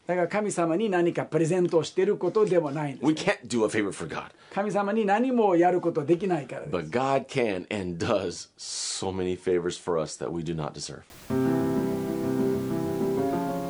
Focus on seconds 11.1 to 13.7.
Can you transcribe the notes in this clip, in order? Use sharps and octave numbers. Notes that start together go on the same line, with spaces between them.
C3
E3
C3
G3
C3
E3
C3
G3
C3
E3
C3
G3
C#3
F3
C#4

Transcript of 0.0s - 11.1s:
だから神様に何かプレゼントをしていることでもないんです We can't do a favor for God, 神様に何もやることできないからです but God can and does so many favors for us that we do not deserve.